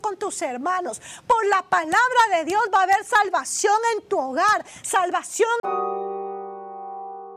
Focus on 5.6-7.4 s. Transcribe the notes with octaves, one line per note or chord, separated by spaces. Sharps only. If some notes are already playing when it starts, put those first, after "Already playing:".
G3 F#4 A#4 D#6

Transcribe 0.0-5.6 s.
con tus hermanos. Por la palabra de Dios va a haber salvación en tu hogar, salvación